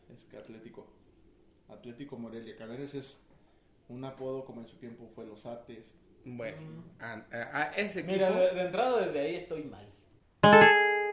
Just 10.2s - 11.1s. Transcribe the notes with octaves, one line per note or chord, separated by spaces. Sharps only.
G#3
A4
G#4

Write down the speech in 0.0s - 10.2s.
Es que Atlético. Atlético Morelia. Canarios es un apodo como en su tiempo fue Los Ates. Bueno, a, a- a ese equipo... Mira, de, de entrada desde ahí estoy mal.